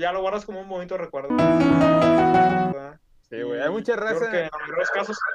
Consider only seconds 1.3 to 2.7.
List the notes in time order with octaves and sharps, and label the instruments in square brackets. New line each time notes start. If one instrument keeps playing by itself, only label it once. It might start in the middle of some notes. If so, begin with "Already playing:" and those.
Already playing: [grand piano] B3 D#4
[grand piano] E3 [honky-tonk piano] E4
[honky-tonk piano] C#4
[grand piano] E3
[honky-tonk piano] D#4
[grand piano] B3 [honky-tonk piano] E4
[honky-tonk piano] F#4
[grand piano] F#3 [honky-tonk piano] F#4
[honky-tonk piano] F#4